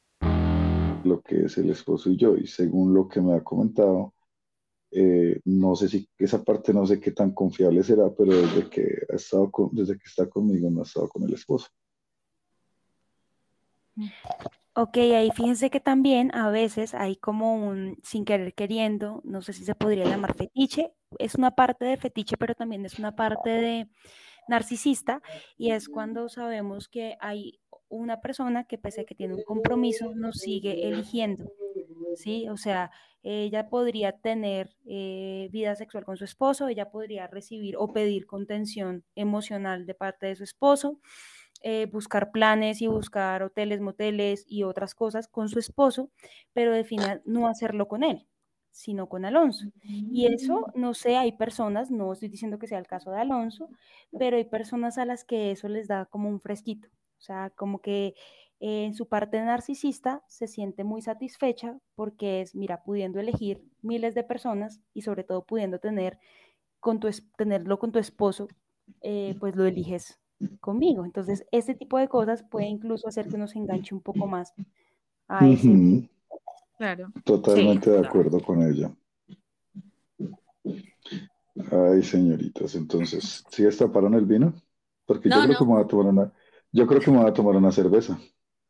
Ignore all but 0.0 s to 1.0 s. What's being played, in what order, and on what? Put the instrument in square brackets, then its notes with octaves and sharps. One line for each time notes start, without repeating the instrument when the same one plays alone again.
[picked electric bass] E2 G#3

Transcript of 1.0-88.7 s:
lo que es el esposo y yo. Y según lo que me ha comentado, eh, no sé si esa parte no sé qué tan confiable será, pero desde que ha estado desde que está conmigo no ha estado con el esposo. Ok, ahí fíjense que también a veces hay como un sin querer queriendo, no sé si se podría llamar fetiche, es una parte de fetiche, pero también es una parte de narcisista y es cuando sabemos que hay una persona que pese a que tiene un compromiso nos sigue eligiendo, ¿sí? O sea, ella podría tener eh, vida sexual con su esposo, ella podría recibir o pedir contención emocional de parte de su esposo, eh, buscar planes y buscar hoteles, moteles y otras cosas con su esposo, pero de final no hacerlo con él sino con Alonso. Y eso, no sé, hay personas, no estoy diciendo que sea el caso de Alonso, pero hay personas a las que eso les da como un fresquito, o sea, como que en su parte narcisista se siente muy satisfecha porque es, mira, pudiendo elegir miles de personas y sobre todo pudiendo tener con tu, tenerlo con tu esposo, eh, pues lo eliges conmigo. Entonces, este tipo de cosas puede incluso hacer que uno se enganche un poco más a ese. Claro. Totalmente de acuerdo con ella. Ay, señoritas, entonces, ¿sí destaparon el vino? Porque yo creo que me voy a tomar una, yo creo que me voy a tomar una cerveza.